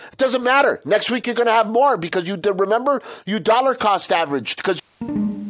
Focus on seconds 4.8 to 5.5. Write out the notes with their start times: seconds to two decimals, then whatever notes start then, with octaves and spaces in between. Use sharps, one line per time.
5.01 A#3
5.08 D4
5.16 G#3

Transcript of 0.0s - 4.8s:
It doesn't matter. Next week you're going to have more because you remember you dollar cost averaged because